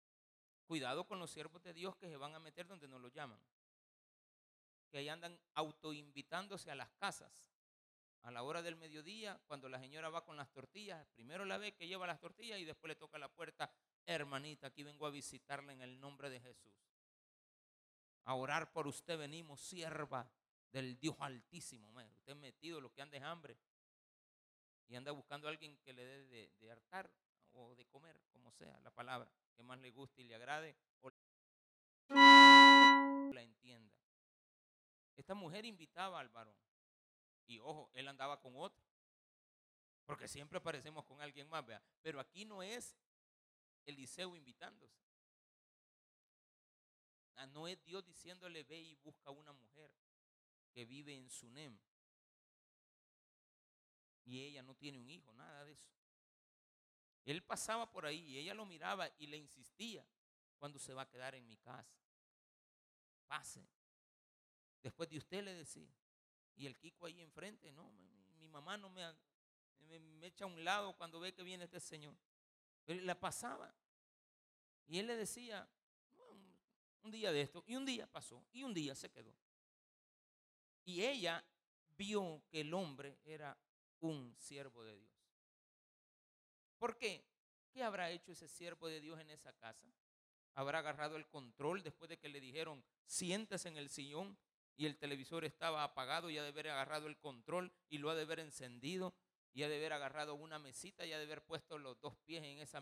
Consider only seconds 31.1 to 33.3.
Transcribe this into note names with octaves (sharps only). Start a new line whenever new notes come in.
C#4 B5